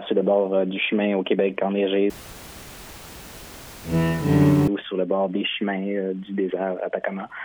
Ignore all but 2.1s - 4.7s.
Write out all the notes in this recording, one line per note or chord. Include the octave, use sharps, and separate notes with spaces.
E2 E3
F#2 D3 G3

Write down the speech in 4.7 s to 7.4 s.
ou sur le bord des chemins euh, du désert Atacama.